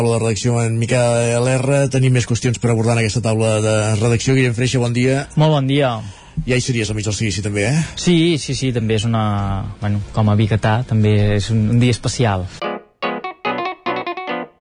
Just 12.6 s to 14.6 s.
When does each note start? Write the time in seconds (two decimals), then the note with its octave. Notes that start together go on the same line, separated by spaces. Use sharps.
12.62 F3 G#3 B3 D5
13.02 F3 G#3 B3 C#5
13.24 F#4
13.45 B2 F#3 B3 D4 G#4
13.58 F4
13.65 F#4
13.86 B2 F#3 B3 D4 F4
13.96 F#4
14.07 F4
14.17 F#4
14.27 F3 B3 D4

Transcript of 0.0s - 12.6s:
taula de redacció en Miquel R, tenim més qüestions per abordar en aquesta taula de redacció. Guillem Freixa, bon dia. Molt bon dia ja hi series al mig del seguici també, eh? Sí, sí, sí, també és una... Bueno, com a bicatà també és un, un dia especial.